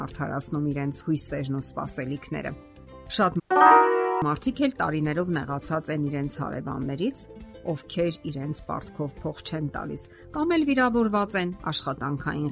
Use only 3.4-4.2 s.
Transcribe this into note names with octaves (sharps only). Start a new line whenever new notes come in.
F#4
D4
D#4
E4
A#4